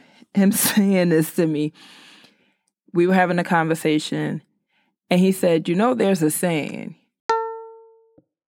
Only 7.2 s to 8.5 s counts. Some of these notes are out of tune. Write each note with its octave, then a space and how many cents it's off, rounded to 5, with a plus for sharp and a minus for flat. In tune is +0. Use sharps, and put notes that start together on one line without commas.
A4 +40